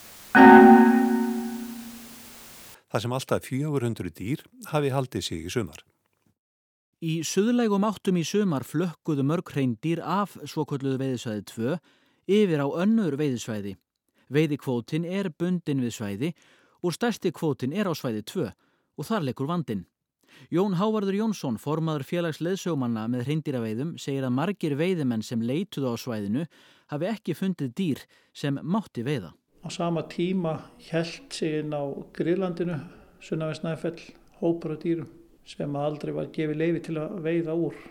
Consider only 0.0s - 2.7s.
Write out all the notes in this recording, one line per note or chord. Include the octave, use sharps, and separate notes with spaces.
A3 A#3 C4 F#4 G5